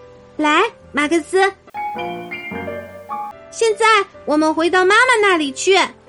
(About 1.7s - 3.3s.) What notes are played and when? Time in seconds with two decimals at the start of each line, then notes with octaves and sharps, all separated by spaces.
1.74 G#5 C#7
1.95 A#1 F3 B4 F5 D7 G7
2.31 C7 D7 F7
2.51 F#2 A#3 G6
2.67 D5
3.09 G#5 C#6 D6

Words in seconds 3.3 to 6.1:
现在我们回到妈妈那里去，